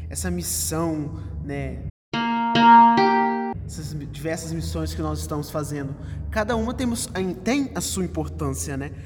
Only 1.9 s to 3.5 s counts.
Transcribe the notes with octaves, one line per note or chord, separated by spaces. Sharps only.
A#3
A#3
G4